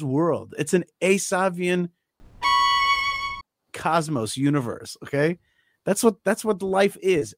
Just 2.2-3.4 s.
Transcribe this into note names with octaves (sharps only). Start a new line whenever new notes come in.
B5 C#6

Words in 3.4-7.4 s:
cosmos universe. Okay, that's what that's what life is.